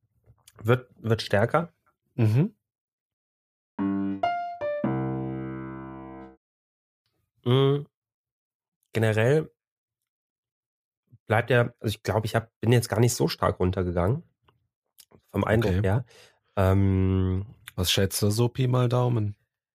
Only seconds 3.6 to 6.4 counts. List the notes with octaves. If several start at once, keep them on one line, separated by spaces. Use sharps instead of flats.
G2
F5
D5
C2